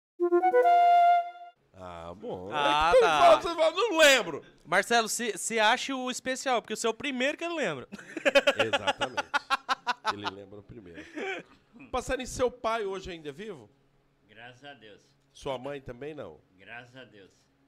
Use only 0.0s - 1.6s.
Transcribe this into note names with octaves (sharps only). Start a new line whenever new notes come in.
F4
F4
F#5
B4
F5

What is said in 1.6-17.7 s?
Ah, bom. Ah, É tá. fala, você fala, não lembro. Marcelo, se, se acha o especial, porque o seu é o primeiro que ele lembra. Exatamente. Ele lembra o primeiro. Passarinho, seu pai hoje ainda é vivo? Graças a Deus. Sua mãe também não? Graças a Deus.